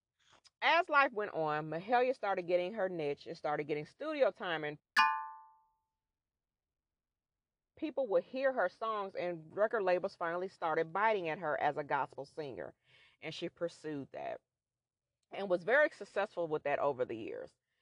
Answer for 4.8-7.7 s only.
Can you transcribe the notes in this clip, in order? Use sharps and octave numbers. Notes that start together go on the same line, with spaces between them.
A5 C6 D6 F#6 G#6 A6